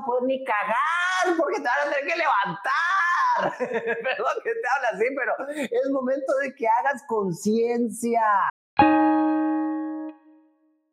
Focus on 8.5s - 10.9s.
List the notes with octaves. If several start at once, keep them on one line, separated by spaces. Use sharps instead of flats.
D#4 C#5 G#5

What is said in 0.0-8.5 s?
poder ni cagar porque te van a tener que levantar. Perdón que te habla así, pero es momento de que hagas conciencia.